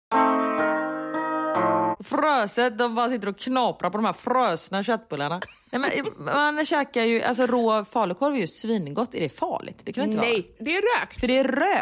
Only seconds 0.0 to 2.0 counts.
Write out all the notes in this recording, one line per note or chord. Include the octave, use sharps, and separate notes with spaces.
A3 C4 D#4
D#3 A#4
D#4
A2 F3 C6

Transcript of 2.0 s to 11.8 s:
Fröset, de bara sitter och knaprar på de här frösna köttbullarna. Nej, men, man käkar ju, alltså rå falukorv är ju svingott. Är det farligt? Det kan det inte vara. Nej, det är rökt. För det är rökt.